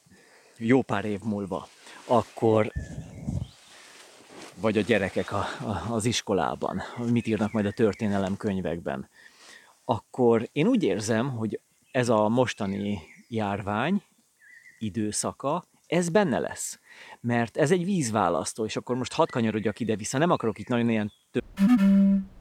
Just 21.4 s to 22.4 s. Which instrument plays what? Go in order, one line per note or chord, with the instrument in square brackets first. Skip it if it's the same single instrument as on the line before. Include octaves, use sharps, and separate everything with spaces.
[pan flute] G3
B3
G3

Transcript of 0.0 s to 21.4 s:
jó pár év múlva, akkor vagy a gyerekek a, a, az iskolában, mit írnak majd a történelem könyvekben, akkor én úgy érzem, hogy ez a mostani járvány időszaka, ez benne lesz. Mert ez egy vízválasztó, és akkor most hadd kanyarodjak ide-vissza, nem akarok itt nagyon ilyen